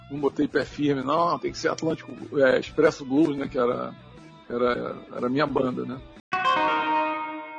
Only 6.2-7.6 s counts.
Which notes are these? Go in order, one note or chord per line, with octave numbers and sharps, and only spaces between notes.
F#4
C5
D#4
A#4
D#4